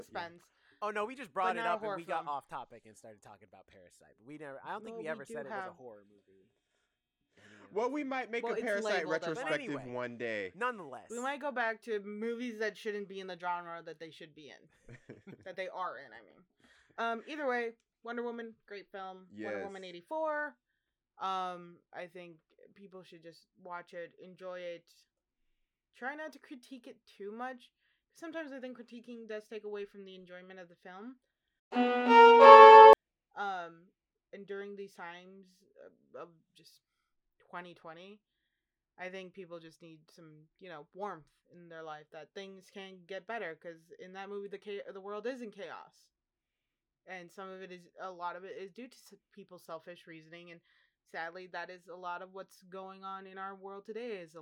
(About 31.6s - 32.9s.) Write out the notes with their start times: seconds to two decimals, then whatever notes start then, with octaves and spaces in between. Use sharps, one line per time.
31.72 B3
32.08 A#4
32.41 A4 C#5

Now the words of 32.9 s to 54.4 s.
Um, and during these times of, of just 2020, I think people just need some, you know, warmth in their life that things can get better because in that movie the cha- the world is in chaos. And some of it is a lot of it is due to people's selfish reasoning and sadly that is a lot of what's going on in our world today is a